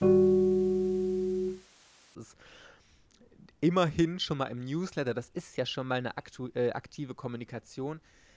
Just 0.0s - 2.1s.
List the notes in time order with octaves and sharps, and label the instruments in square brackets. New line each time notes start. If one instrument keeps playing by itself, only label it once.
[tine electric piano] G#1 G3 F#4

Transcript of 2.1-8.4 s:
ist immerhin schon mal im Newsletter, das ist ja schon mal eine äh, aktive Kommunikation.